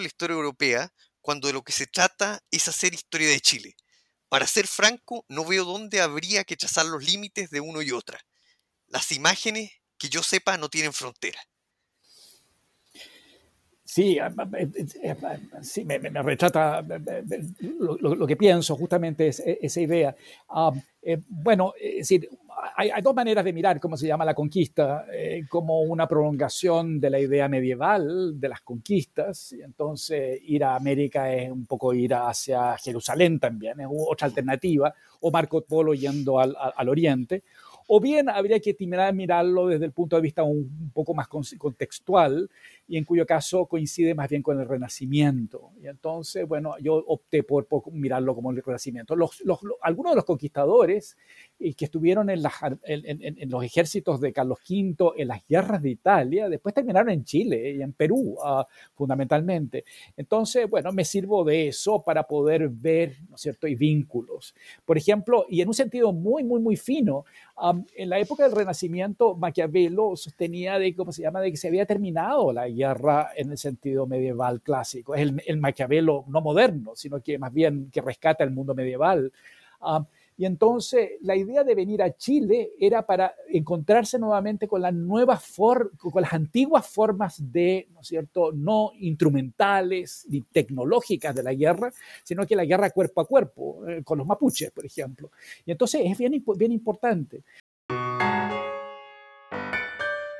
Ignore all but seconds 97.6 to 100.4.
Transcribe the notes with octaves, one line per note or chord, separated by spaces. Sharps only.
B2
C2 G#2 F#4 A5 G#6 C7
G#4 C#5
G1 B3
F#6 A6 C#7 D7
D5 G6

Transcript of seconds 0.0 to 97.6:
en la historia europea, cuando de lo que se trata es hacer historia de Chile. Para ser franco, no veo dónde habría que trazar los límites de uno y otra. Las imágenes, que yo sepa, no tienen frontera. Sí, sí me, retrata lo, que pienso, justamente es, esa idea. Eh, bueno, es decir, hay, dos maneras de mirar cómo se llama la conquista, eh, como una prolongación de la idea medieval de las conquistas, y entonces ir a América es un poco ir hacia Jerusalén también, es otra alternativa, o Marco Polo yendo al, al oriente, o bien habría que mirarlo desde el punto de vista un, poco más contextual y en cuyo caso coincide más bien con el Renacimiento. Y entonces, bueno, yo opté por, mirarlo como el Renacimiento. algunos de los conquistadores y que estuvieron en, los ejércitos de Carlos V, en las guerras de Italia, después terminaron en Chile y en Perú, ah, fundamentalmente. Entonces, bueno, me sirvo de eso para poder ver, ¿no es cierto?, y vínculos. Por ejemplo, y en un sentido muy, muy, muy fino, en la época del Renacimiento, Maquiavelo sostenía de, ¿cómo se llama?, de que se había terminado la guerra en el sentido medieval clásico. Es el, el Maquiavelo no moderno, sino que más bien que rescata el mundo medieval. Y entonces la idea de venir a Chile era para encontrarse nuevamente con las nuevas con las antiguas formas de, ¿no es cierto?, no instrumentales ni tecnológicas de la guerra, sino que la guerra cuerpo a cuerpo, eh, con los mapuches, por ejemplo. Y entonces es bien, bien importante.